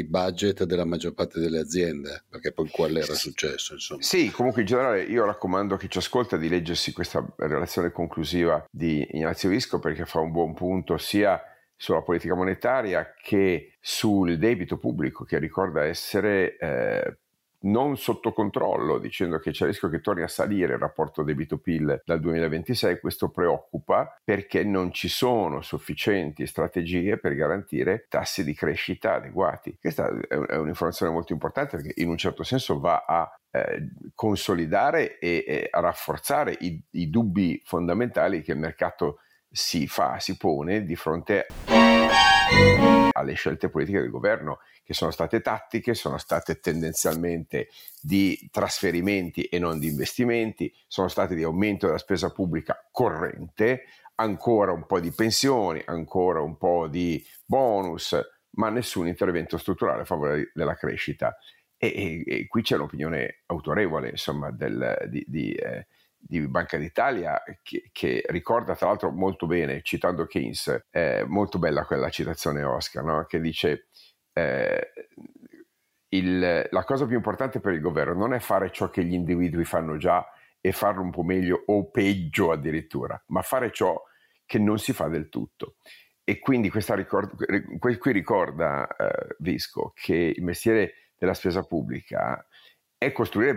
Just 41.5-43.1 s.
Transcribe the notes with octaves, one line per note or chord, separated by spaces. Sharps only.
A#3 E4 G4 C#5 A#5
G5 G#5 A#5 C#6 G6 G#6
G1 C2 B4 A#6 C7
A3 A#3 C#4 A#4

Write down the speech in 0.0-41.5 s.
budget della maggior parte delle aziende, perché poi quello era successo. Insomma. Sì, comunque in generale io raccomando a chi ci ascolta di leggersi questa relazione conclusiva di Ignazio Visco perché fa un buon punto sia sulla politica monetaria che sul debito pubblico che ricorda essere eh, non sotto controllo, dicendo che c'è il rischio che torni a salire il rapporto debito-PIL dal 2026, questo preoccupa perché non ci sono sufficienti strategie per garantire tassi di crescita adeguati. Questa è un'informazione molto importante perché in un certo senso va a eh, consolidare e, e, a rafforzare i, i dubbi fondamentali che il mercato si fa, si pone di fronte